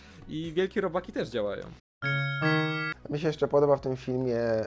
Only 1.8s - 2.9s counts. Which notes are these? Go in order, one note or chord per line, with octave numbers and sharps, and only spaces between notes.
C#3 F6 G#6 C#7
D#3 D6 F6 G#6 B6